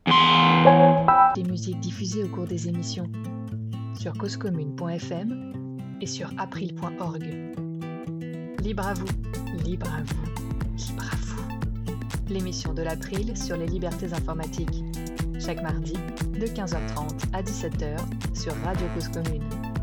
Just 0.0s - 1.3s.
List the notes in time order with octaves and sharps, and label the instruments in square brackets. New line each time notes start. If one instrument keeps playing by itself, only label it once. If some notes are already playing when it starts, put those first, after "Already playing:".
[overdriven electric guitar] E2 C6
[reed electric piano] C5 C#5 G#5
G5 B5 E6